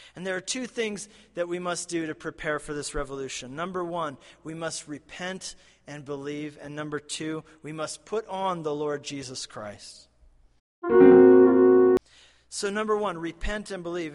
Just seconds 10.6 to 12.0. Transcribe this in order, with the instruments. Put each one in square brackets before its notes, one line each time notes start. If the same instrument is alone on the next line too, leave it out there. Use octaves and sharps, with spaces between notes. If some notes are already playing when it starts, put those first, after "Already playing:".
[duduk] F4
[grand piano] A#3 [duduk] F#4
[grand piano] C4
C4
[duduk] F4
F#4